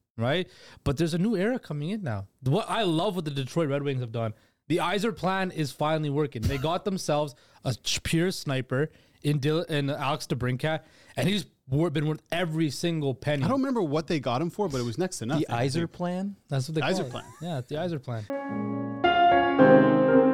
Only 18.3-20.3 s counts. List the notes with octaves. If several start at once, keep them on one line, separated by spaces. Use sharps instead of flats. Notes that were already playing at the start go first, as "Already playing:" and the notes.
Already playing: C#4 C#5
A#2 G#3
F4 F5
C#4 C#5
C3 D#3 G#3 C4 C5
A#4
C4 C5